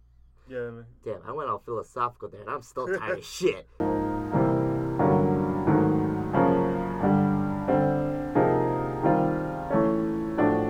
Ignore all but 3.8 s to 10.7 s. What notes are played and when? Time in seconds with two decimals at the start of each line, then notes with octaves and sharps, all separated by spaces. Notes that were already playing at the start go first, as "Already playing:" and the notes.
Already playing: G#2 F3 A#3 D#4
4.32 C3 E3 G3 A#3
4.99 G2 D3 F#3 A#3 C#4
5.67 G#2 D#3 F#3 A3
6.33 F#2 C#3 F3 A#3 C#4
7.01 G2 D3 G3
7.68 D3 G3 C4
8.35 C3 F3 A#3 D#4 G#4
9.03 D#3 G3 C4 F4
9.70 E3 A3 C#4
10.37 A2 F3 A3 D4 F#4